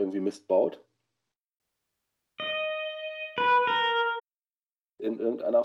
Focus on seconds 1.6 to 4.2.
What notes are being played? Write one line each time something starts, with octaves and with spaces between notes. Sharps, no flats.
D#5
B4
A#4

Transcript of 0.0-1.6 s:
irgendwie Mist baut.